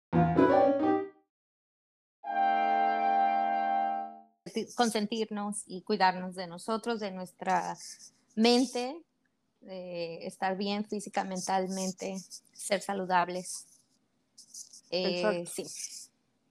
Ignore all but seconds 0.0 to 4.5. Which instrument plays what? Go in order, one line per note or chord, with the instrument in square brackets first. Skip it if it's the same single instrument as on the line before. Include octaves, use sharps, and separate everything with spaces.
[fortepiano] E2 F4
C#3 F#3 E4 B4
C#5 D5 G5
C#4
D#4 G4
[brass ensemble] A3 C4 D#4 A4 F5 G5